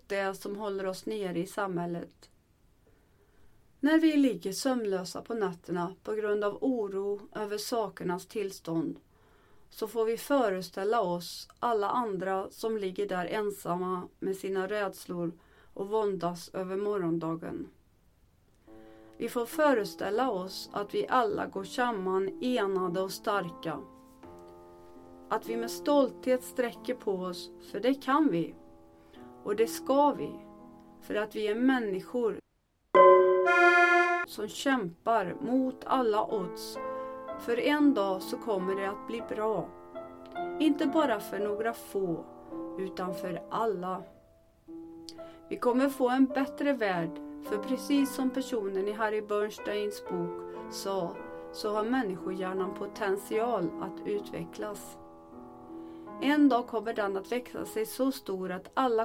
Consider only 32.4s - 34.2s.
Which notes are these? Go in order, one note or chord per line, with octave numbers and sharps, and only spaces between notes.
F#4 C#5
F4